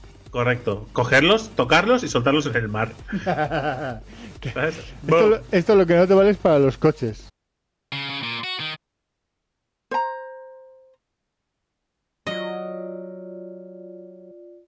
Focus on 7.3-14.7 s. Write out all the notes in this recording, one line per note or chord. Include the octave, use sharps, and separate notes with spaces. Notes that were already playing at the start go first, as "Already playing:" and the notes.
C#3
C#3
A#2
F#4
D#3
C5 A#5
F#3 F4 D5 D#5